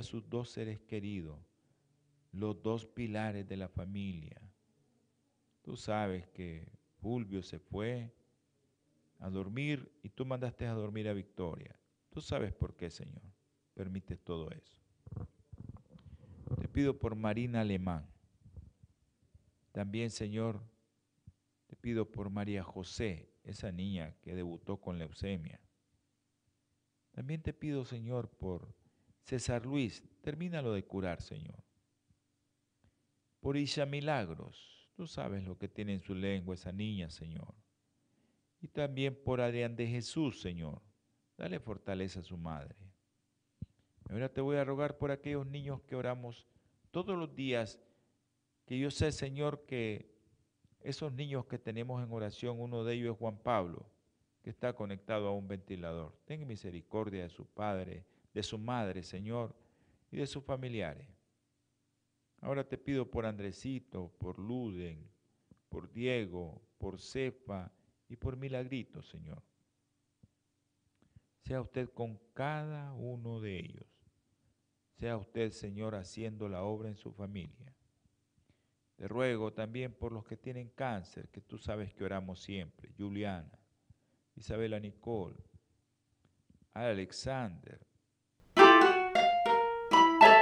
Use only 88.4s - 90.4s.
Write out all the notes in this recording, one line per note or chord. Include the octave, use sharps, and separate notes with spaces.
E4 F4 G4 A4
F#4
F5
A#4
E4 B5
A4 C#5 E5 A5